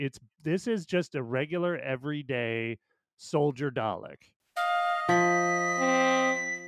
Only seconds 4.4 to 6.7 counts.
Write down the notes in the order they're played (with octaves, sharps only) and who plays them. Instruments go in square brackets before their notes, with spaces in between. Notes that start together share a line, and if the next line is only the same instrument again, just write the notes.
[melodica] D#5 [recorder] F5
[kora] F3 [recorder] B6
[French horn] C4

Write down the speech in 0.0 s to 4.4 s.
It's this is just a regular everyday soldier Dalek.